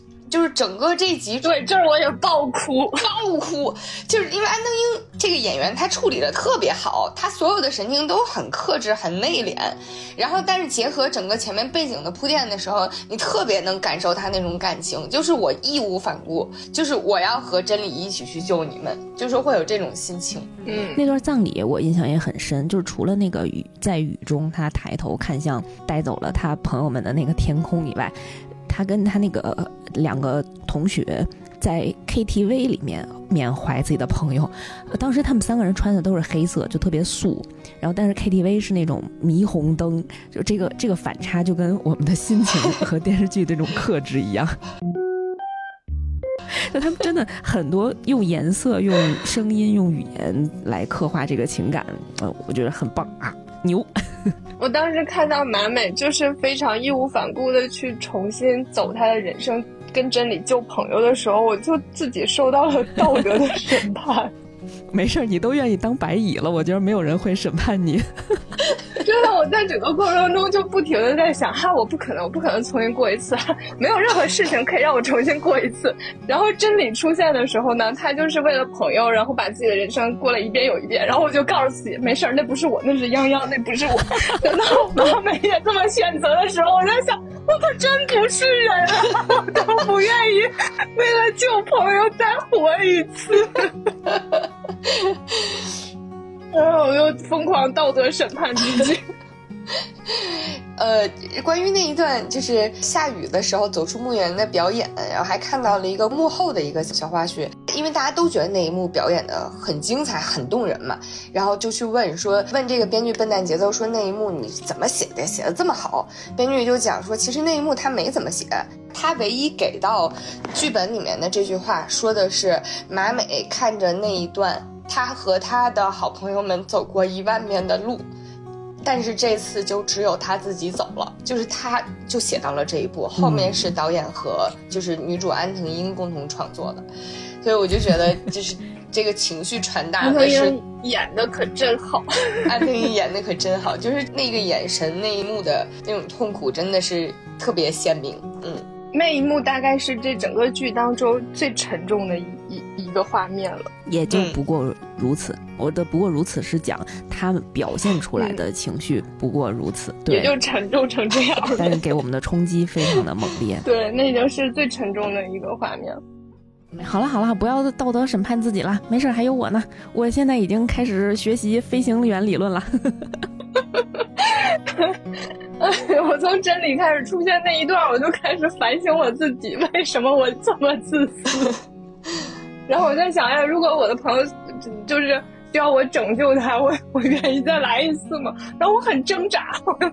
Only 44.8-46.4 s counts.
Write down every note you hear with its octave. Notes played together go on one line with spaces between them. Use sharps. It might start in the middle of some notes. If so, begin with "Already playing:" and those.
F3
F#4
G5
D2
C5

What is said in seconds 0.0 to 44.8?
就是整个这集，对，这儿我也爆哭，爆哭，就是因为安东英这个演员，他处理的特别好，他所有的神经都很克制、很内敛，然后但是结合整个前面背景的铺垫的时候，你特别能感受他那种感情，就是我义无反顾，就是我要和真理一起去救你们，就是会有这种心情。嗯，那段葬礼我印象也很深，就是除了那个雨在雨中，他抬头看向带走了他朋友们的那个天空以外。他跟他那个两个同学 在 KTV 里面缅怀自己的朋友，当时他们三个人穿的都是黑色，就特别素。然后，但是 KTV 是那种霓虹灯，就这个这个反差就跟我们的心情和 电视剧这种克制一样。